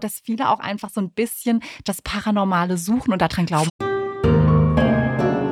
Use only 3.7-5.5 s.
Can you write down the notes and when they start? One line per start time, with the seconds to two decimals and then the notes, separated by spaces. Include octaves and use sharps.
3.80 G4
4.23 D#2 G#2 A#3 A#4
4.48 C#6
4.77 D2 C3 A#3 C5 D#5 G#5
5.19 C#3 F#3 D4 F#4 E5